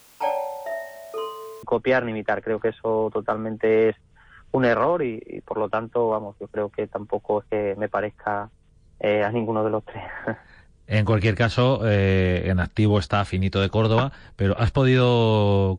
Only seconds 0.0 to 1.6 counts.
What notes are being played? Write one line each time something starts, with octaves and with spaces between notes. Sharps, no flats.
C#5 D5 F#5 G5 A5 A#5
E5
A4 C6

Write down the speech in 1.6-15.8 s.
copiar ni imitar, creo que eso totalmente es un error y, por lo tanto, vamos, yo creo que tampoco es que me parezca eh, a ninguno de los tres. En cualquier caso, eh, en activo está Finito de Córdoba, pero ¿has podido